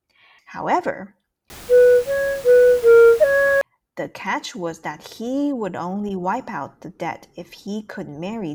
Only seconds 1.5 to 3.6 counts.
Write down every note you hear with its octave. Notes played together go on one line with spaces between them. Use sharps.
B4
C#5
B4
A#4
D#5
C#5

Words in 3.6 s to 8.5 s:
the catch was that he would only wipe out the debt if he could marry